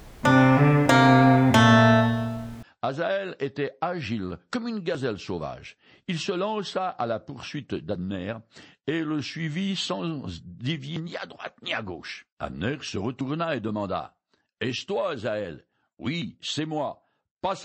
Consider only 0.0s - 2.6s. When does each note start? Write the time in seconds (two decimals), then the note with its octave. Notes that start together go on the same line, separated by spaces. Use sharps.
0.24 C3 D4
0.57 D3
0.89 C3 A#3
1.54 A#2 A3